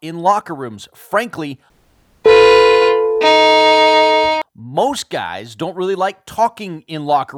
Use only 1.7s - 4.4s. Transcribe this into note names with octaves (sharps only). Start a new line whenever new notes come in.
F4 A4 B4
D#4